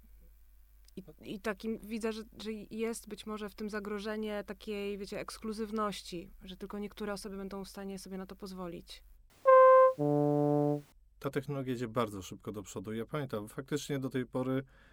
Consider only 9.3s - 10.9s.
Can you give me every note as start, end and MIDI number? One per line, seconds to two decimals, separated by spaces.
9.46 9.87 72
10.00 10.74 50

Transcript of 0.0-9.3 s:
i, I takim widzę, że, że jest być może w tym zagrożenie takiej, wiecie, ekskluzywności, że tylko niektóre osoby będą w stanie sobie na to pozwolić.